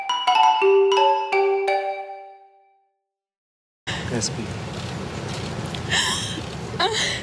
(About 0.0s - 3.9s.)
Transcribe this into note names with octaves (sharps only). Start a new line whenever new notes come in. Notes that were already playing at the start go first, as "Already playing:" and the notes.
Already playing: G5
B5
F#5 B5
A5
B5
G4
B5
C#5 A5
G4 G5
D5 G5